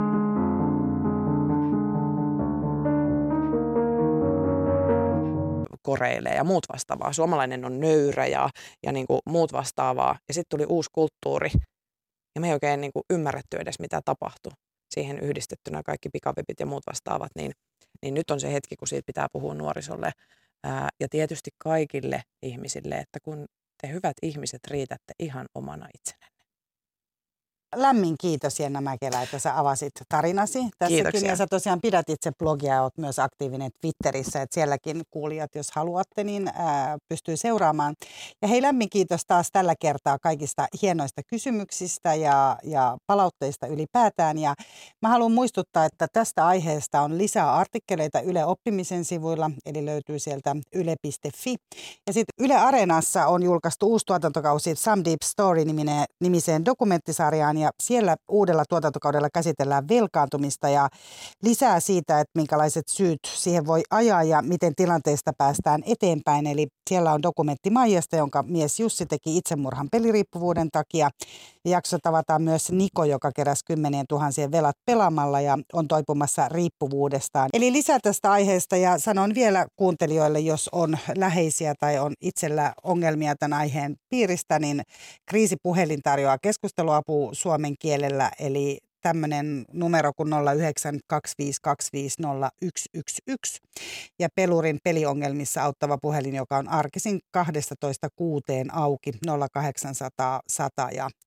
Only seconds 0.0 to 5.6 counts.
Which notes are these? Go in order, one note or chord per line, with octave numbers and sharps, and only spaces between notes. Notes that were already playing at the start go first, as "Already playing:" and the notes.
Already playing: D3 G#3
G#3
F2
D3
F2
G#3
D3
D3
G#3
D3
D3
D2
D3
D4
D2
D#4
A#3
A#3
D#3
F#2
F#2
F#2
A#3
D#3
F#1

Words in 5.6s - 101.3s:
koreilee ja muut vastaavaa. Suomalainen on nöyrä ja, ja niin kuin muut vastaavaa. Ja sitten tuli uusi kulttuuri ja me ei oikein niin kuin ymmärretty edes, mitä tapahtui. Siihen yhdistettynä kaikki pikavipit ja muut vastaavat, niin, niin nyt on se hetki, kun siitä pitää puhua nuorisolle Ää, ja tietysti kaikille ihmisille, että kun te hyvät ihmiset riitätte ihan omana itsenänne. Lämmin kiitos Jenna Mäkelä, että sä avasit tarinasi tässäkin. Kiitoksia. Ja sä tosiaan pidät itse blogia ja oot myös aktiivinen Twitterissä, että sielläkin kuulijat, jos haluatte, niin ää, pystyy seuraamaan. Ja hei lämmin kiitos taas tällä kertaa kaikista hienoista kysymyksistä ja, ja palautteista ylipäätään. Ja mä haluan muistuttaa, että tästä aiheesta on lisää artikkeleita Yle Oppimisen sivuilla, eli löytyy sieltä yle.fi. Ja sitten Yle Areenassa on julkaistu uusi tuotantokausi Some Deep Story nimiseen dokumenttisarjaan ja siellä uudella tuotantokaudella käsitellään velkaantumista ja lisää siitä, että minkälaiset syyt siihen voi ajaa ja miten tilanteesta päästään eteenpäin. Eli siellä on dokumentti Maijasta, jonka mies Jussi teki itsemurhan peliriippuvuuden takia. Jakso tavataan myös Niko, joka keräsi kymmenien tuhansien velat pelaamalla ja on toipumassa riippuvuudestaan. Eli lisää tästä aiheesta ja sanon vielä kuuntelijoille, jos on läheisiä tai on itsellä ongelmia tämän aiheen piiristä, niin kriisipuhelin tarjoaa keskusteluapua suomen kielellä, eli tämmöinen numero kuin 0925250111 ja Pelurin peliongelmissa auttava puhelin, joka on arkisin 12 kuuteen auki 0800 100 ja